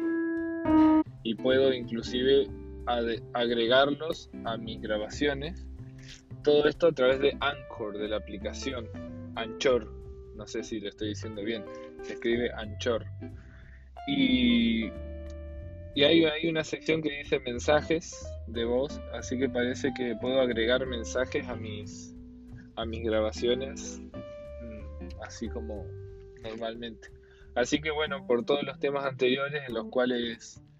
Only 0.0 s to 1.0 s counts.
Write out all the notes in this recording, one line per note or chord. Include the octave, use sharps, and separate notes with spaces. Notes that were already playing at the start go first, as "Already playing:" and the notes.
Already playing: E4
D#4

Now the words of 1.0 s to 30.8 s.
Y puedo inclusive agregarlos a mis grabaciones. Todo esto a través de Anchor, de la aplicación Anchor. No sé si lo estoy diciendo bien. Se escribe Anchor. Y, y hay, una sección que dice mensajes de voz. Así que parece que puedo agregar mensajes a mis a mis grabaciones mm, así como normalmente. Así que bueno, por todos los temas anteriores en los cuales